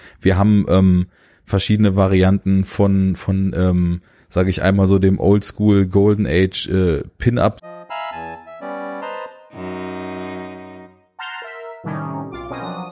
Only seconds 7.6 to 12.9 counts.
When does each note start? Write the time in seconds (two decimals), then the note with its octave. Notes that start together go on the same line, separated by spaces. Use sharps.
7.63 F3 D#5
7.90 E5 F5 G#5 A#5 B5 E6
8.12 E2 G#5 A5
8.47 E5
8.61 G3 B3 C#4 D5
9.02 B4 C5 D#5 A5 A#5 C6
9.55 F#2 D#4
11.19 F#5 A5 A#5 C6 F6 G6
11.42 A#4 E5
11.84 A2 C3 D#3 G3 C#4 D#4
12.32 B1 F4 D6
12.50 B2 C4 C#4 A#4 D#5 D#6
12.62 F3 F#3 D4 D#6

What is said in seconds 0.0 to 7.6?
Wir haben ähm, verschiedene Varianten von von ähm, sage ich einmal so dem Oldschool Golden Age äh, Pin-up